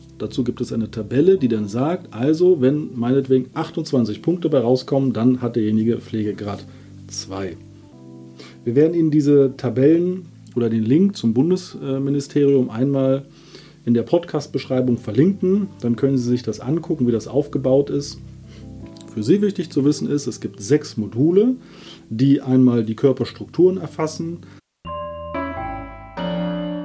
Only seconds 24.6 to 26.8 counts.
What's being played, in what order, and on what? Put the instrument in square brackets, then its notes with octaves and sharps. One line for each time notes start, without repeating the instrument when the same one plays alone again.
[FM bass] E2 [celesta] D5 C6 F7
[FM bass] C#4 [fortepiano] E4
[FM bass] G#1 [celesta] G5
[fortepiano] F2 [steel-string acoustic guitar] C#4 D4 [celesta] A#5 F#7